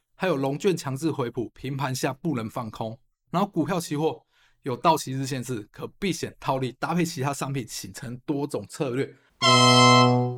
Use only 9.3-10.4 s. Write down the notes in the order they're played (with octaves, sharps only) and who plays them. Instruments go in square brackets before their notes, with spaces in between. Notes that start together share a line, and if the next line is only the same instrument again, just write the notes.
[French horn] B2 [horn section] E5 C6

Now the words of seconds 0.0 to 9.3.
还有融券强制回补，平盘下不能放空。然后股票期货。有到期日限制，可避险套利，搭配其他商品形成多种策略。